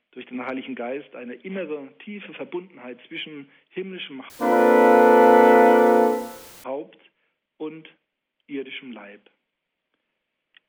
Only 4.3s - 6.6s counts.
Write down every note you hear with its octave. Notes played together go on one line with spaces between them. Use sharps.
A#3 C4 D4 F4 A4 B4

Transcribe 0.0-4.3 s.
durch den Heiligen Geist eine innere, tiefe Verbundenheit zwischen himmlischem